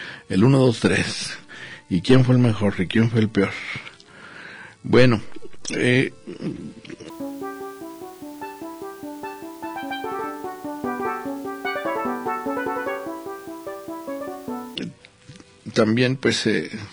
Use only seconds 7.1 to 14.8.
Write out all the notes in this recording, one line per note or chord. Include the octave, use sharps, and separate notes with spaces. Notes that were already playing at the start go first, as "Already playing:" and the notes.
Already playing: E4
C#4
G4
G4
E4
F#4
D4
G4 A5
E4
G4
D4
G4 A5
E4
E4 A5
G5
C#4
G5
F#4 A4
G4
D4 A4
F#4
D4
B3 G4
G4
F#4 A4
C#4
G4
G4 F#5
D5
E4 C#5
A4
B3 G4
F#4 A4
C#4 A4
B4
F#4 A4
B4
G4 C#5
E4
G4
E4
G4 D5
E4
C#4 C#5
D5
F#4
B3 A4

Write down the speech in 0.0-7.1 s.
el 1, 2, 3 y quién fue el mejor y quién fue el peor. Bueno, eh,